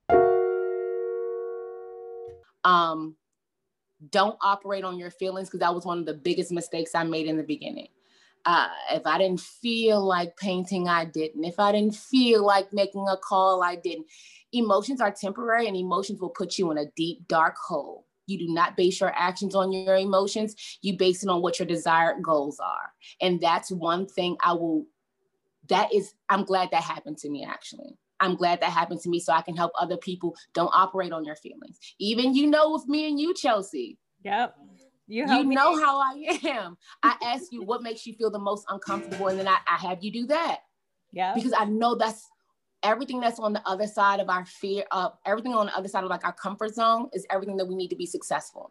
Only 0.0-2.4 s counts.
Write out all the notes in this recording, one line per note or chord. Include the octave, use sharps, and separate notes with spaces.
F#4 A#4 E5 F5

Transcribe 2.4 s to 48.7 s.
Um, don't operate on your feelings because that was one of the biggest mistakes I made in the beginning. Uh, if I didn't feel like painting, I didn't. If I didn't feel like making a call, I didn't. Emotions are temporary and emotions will put you in a deep, dark hole. You do not base your actions on your emotions. You base it on what your desired goals are. And that's one thing I will, that is, I'm glad that happened to me actually. I'm glad that happened to me so I can help other people. Don't operate on your feelings. Even you know, with me and you, Chelsea. Yep. You, you know how I am. I ask you what makes you feel the most uncomfortable, and then I, I have you do that. Yeah. Because I know that's everything that's on the other side of our fear of everything on the other side of like our comfort zone is everything that we need to be successful.